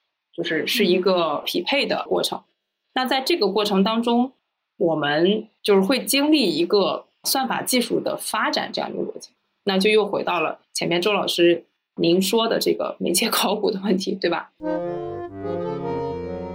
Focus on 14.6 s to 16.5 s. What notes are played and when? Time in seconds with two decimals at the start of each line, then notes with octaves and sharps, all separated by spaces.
14.62 F3 D#4
14.82 D3 F4
15.02 G2
15.23 G2
15.43 F3 G#4
15.58 G#4
15.63 C#3 A4
15.83 F2 A#4
16.03 F2
16.23 F#3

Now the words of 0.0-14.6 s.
就是是一个匹配的过程。那在这个过程当中，我们就是会经历一个算法技术的发展这样一个逻辑。那就又回到了前面周老师您说的这个媒介考古的问题，对吧？